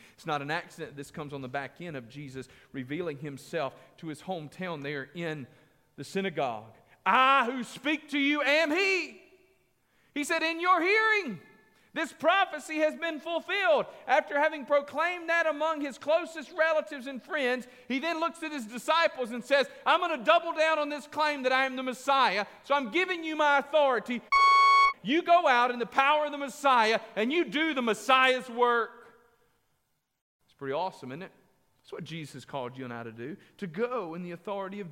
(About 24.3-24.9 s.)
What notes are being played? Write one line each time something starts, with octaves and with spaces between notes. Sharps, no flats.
C#6